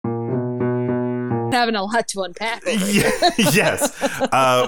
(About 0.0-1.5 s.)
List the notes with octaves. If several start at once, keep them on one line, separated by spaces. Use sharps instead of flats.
A#2
C3
B2
B2
B2
A#2